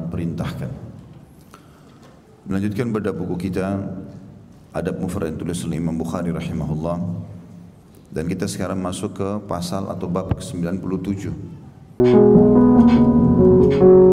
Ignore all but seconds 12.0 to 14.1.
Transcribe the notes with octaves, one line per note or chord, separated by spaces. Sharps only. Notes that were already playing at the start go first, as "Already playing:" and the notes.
Already playing: B2
G#3
B1
B3
D#2
C#3
F1
F#3
C#3
F#3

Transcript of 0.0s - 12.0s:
perintahkan Melanjutkan pada buku kita Adab Mufrad yang tulis oleh Imam Bukhari rahimahullah Dan kita sekarang masuk ke pasal atau bab ke-97